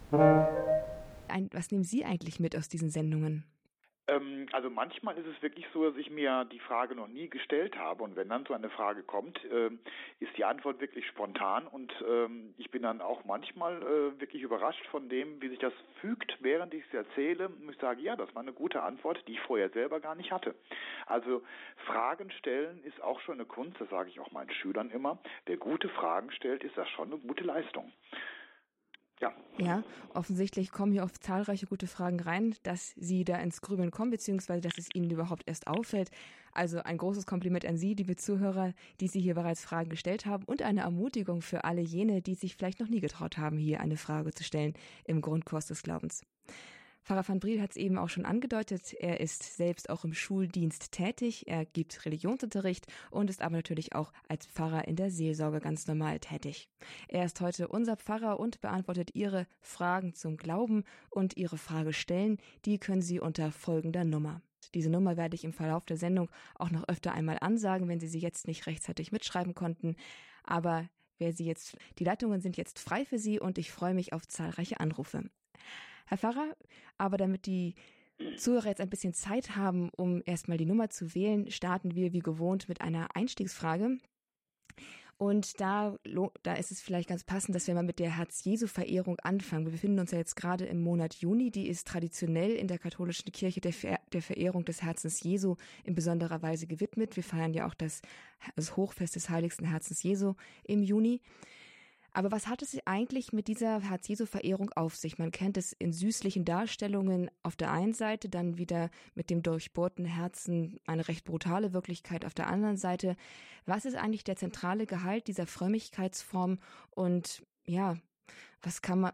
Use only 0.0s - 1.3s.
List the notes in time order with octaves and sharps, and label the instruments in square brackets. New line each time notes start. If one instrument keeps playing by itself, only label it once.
[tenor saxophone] D3
[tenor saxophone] D#3 [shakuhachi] D5
[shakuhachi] D#5
C5
D#5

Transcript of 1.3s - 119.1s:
ein, was nehmen Sie eigentlich mit aus diesen Sendungen? Ähm, also manchmal ist es wirklich so, dass ich mir die Frage noch nie gestellt habe und wenn dann so eine Frage kommt, äh, ist die Antwort wirklich spontan und ähm, ich bin dann auch manchmal äh, wirklich überrascht von dem, wie sich das fügt, während ich es erzähle. Und ich sage, ja, das war eine gute Antwort, die ich vorher selber gar nicht hatte. Also Fragen stellen ist auch schon eine Kunst, das sage ich auch meinen Schülern immer. Wer gute Fragen stellt, ist das schon eine gute Leistung. Ja. Ja, offensichtlich kommen hier oft zahlreiche gute Fragen rein, dass Sie da ins Grübeln kommen, beziehungsweise dass es Ihnen überhaupt erst auffällt. Also ein großes Kompliment an Sie, liebe Zuhörer, die Sie hier bereits Fragen gestellt haben und eine Ermutigung für alle jene, die sich vielleicht noch nie getraut haben, hier eine Frage zu stellen im Grundkurs des Glaubens. Pfarrer van Briel hat es eben auch schon angedeutet. Er ist selbst auch im Schuldienst tätig. Er gibt Religionsunterricht und ist aber natürlich auch als Pfarrer in der Seelsorge ganz normal tätig. Er ist heute unser Pfarrer und beantwortet Ihre Fragen zum Glauben und Ihre Frage stellen. Die können Sie unter folgender Nummer. Diese Nummer werde ich im Verlauf der Sendung auch noch öfter einmal ansagen, wenn Sie sie jetzt nicht rechtzeitig mitschreiben konnten. Aber wer Sie jetzt, die Leitungen sind jetzt frei für Sie und ich freue mich auf zahlreiche Anrufe. Herr Pfarrer, aber damit die Zuhörer jetzt ein bisschen Zeit haben, um erstmal die Nummer zu wählen, starten wir wie gewohnt mit einer Einstiegsfrage. Und da, da ist es vielleicht ganz passend, dass wir mal mit der Herz-Jesu-Verehrung anfangen. Wir befinden uns ja jetzt gerade im Monat Juni. Die ist traditionell in der katholischen Kirche der, Ver der Verehrung des Herzens Jesu in besonderer Weise gewidmet. Wir feiern ja auch das, das Hochfest des Heiligsten Herzens Jesu im Juni. Aber was hat es eigentlich mit dieser Herz-Jesu-Verehrung auf sich? Man kennt es in süßlichen Darstellungen auf der einen Seite, dann wieder mit dem durchbohrten Herzen eine recht brutale Wirklichkeit auf der anderen Seite. Was ist eigentlich der zentrale Gehalt dieser Frömmigkeitsform und ja, was kann man,